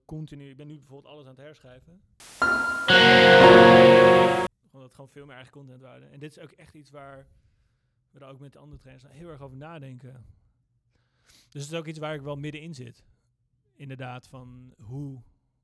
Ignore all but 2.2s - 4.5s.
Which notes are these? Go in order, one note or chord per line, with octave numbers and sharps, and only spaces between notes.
F6
F#3 A#3 A#4 C5 F#5
A#2 F#4 C#5 A#5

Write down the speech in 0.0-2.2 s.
continu. Ik ben nu bijvoorbeeld alles aan het herschrijven.